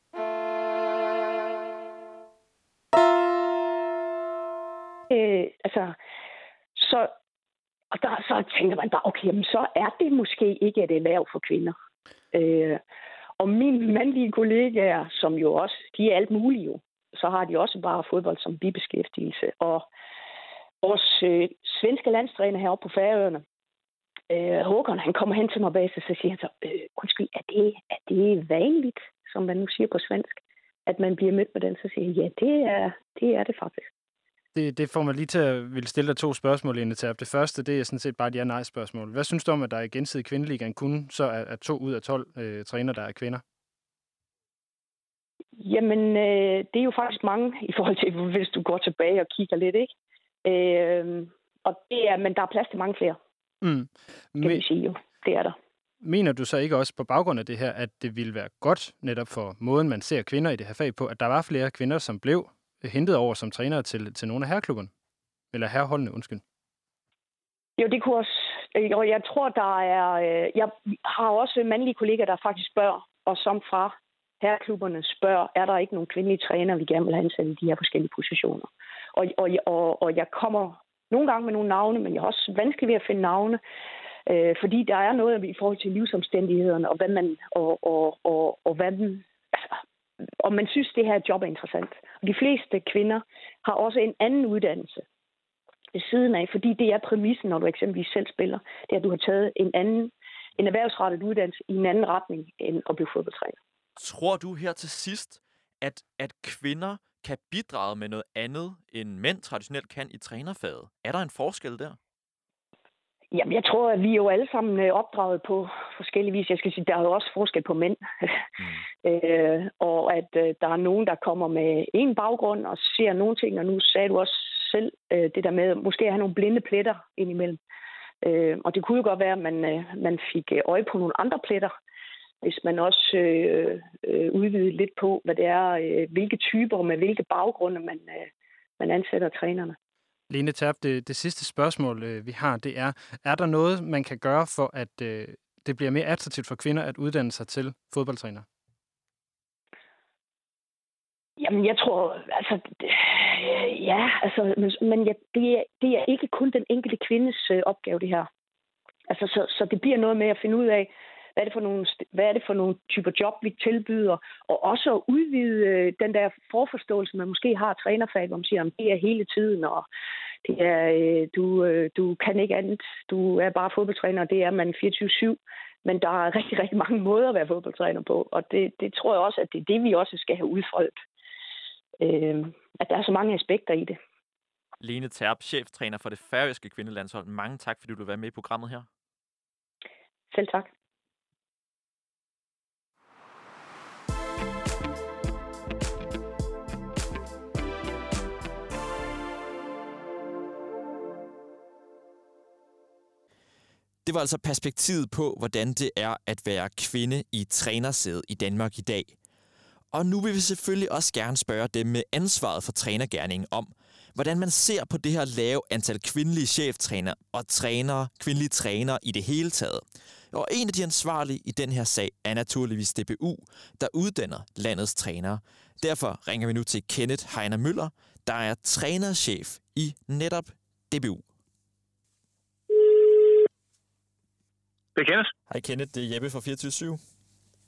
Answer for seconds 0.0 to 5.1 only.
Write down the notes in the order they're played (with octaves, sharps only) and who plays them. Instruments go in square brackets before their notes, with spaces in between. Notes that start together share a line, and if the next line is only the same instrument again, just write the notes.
[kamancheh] A3 F4
[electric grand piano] F4 A#5 [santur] E5